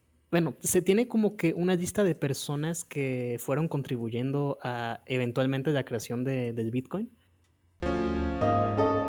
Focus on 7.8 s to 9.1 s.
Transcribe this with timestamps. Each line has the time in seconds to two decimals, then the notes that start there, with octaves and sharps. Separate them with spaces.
7.82 D2 F3 C#4
8.41 G#2 A#3 D#5
8.77 C#4 A4 D#5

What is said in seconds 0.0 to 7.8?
bueno, se tiene como que una lista de personas que fueron contribuyendo a eventualmente la creación de- del Bitcoin.